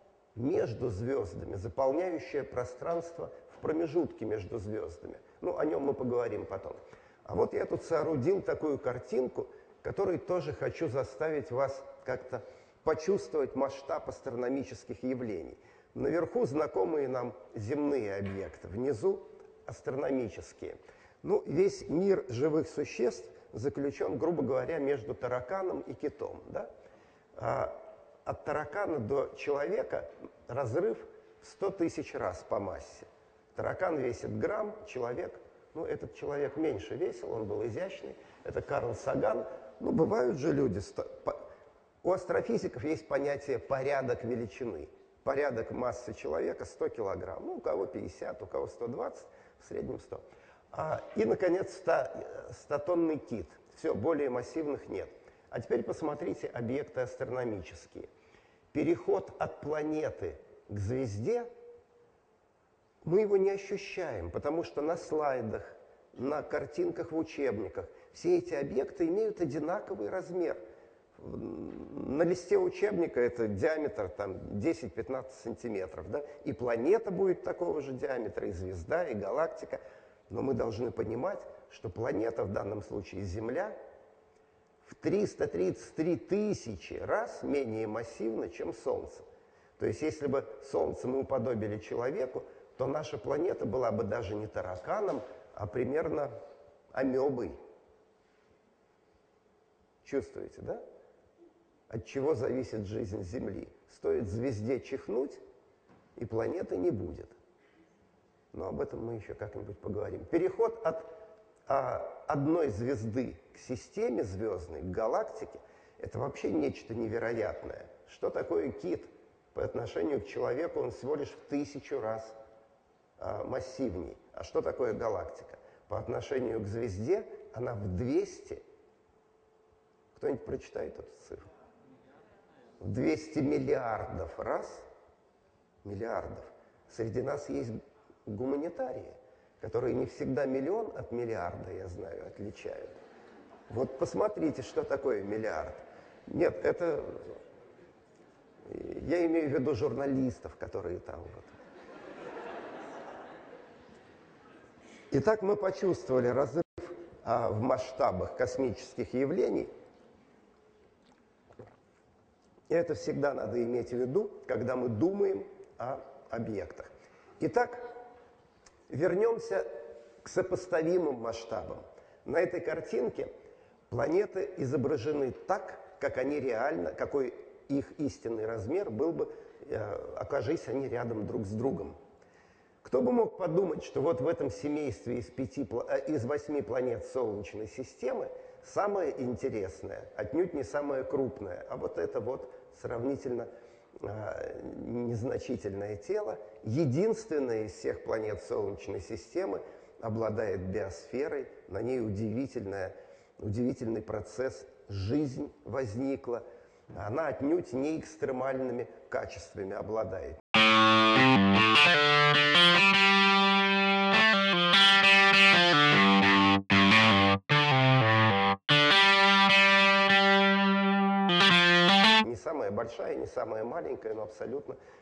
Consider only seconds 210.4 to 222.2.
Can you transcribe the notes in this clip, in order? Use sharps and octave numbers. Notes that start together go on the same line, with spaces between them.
A2
C3
G2
A2
D3
F3
D3
D3
F3
G3
G3
A3
G3
F3
G3
G3
G3
F3
D3
G2
G2
G2
A2
G2
D3
C3
A2
G2
D3
G3
G3
G3
F3
G3
F3
G3
A3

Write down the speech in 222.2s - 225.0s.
Не самая большая, не самая маленькая, но абсолютно